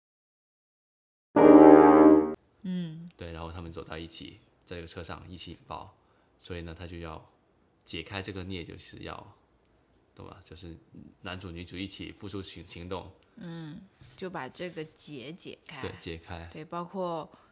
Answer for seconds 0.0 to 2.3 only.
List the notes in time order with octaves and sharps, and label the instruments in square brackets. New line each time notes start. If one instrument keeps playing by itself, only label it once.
[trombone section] D#2 [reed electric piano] D4 G#4 A#4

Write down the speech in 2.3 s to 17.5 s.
嗯，对，然后他们走到一起，在这个车上一起引爆，所以呢，他就要解开这个孽，就是要，懂吧？就是男主女主一起付出行行动，嗯就把这个结解开。对，解开，对，包括